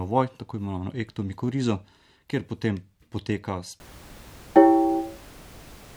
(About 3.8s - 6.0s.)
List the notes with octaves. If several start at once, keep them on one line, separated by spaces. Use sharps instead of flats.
E4 G4 C#5 G5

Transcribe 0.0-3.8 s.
ovoj, tako imenovano ektomikorizo, kjer potem poteka